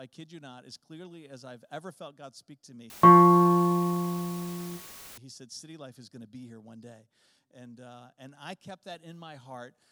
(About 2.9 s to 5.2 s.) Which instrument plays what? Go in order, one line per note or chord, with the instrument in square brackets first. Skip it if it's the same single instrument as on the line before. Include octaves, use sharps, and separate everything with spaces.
[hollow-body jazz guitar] F3 [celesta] C#6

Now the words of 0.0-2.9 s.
I kid you not, as clearly as I've ever felt God speak to me.